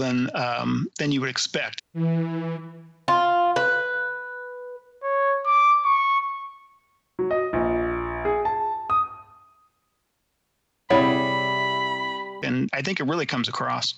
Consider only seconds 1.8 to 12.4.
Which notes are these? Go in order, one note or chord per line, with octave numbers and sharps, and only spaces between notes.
E3
F4
B4
C#5
D6
C#6
F#3
D#5
A#1
G#4
A5
D#6
C3 G3 E4 G#4 C#5 F#5 B5